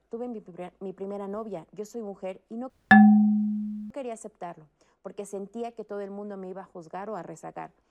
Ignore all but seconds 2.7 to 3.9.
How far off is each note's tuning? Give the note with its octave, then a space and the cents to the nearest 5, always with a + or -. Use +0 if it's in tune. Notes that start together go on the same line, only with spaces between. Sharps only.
G#3 +25 G5 -20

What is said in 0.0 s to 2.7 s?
tuve mi, primera novia, yo soy mujer y no